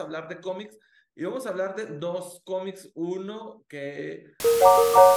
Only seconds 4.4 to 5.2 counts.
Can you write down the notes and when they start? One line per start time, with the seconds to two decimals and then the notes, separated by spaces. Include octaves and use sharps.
4.44 A#4
4.61 C#5 F#5 A#5 D6
4.77 A#4
4.94 C#5 F#5 A#5 D6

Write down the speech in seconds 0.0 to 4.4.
hablar de cómics y vamos a hablar de dos cómics. Uno que